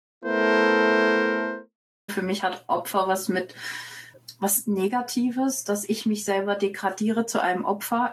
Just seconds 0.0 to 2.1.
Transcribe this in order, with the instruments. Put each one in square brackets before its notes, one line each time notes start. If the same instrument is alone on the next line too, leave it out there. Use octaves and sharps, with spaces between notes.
[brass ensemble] A3 B3 E4 A4 A#4 C5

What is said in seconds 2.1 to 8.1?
Für mich hat Opfer was mit was Negatives, dass ich mich selber degradiere zu einem Opfer.